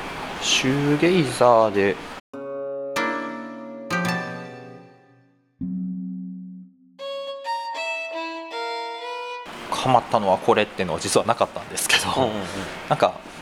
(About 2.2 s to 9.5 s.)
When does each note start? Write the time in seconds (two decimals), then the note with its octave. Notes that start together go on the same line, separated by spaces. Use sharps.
2.33 C#3
2.96 A#3 D4 E4
3.90 F3 G4
4.05 B2 A5
5.61 F#3 C4
6.98 C#5
7.44 A#5
7.75 E5
8.13 E4
8.50 A#4 F5
9.00 B4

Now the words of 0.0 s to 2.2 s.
シューゲイザーで